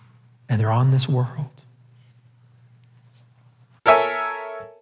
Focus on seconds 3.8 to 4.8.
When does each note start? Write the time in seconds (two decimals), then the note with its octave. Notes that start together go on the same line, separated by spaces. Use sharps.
3.86 A4 A#4 C#5 E5 G#5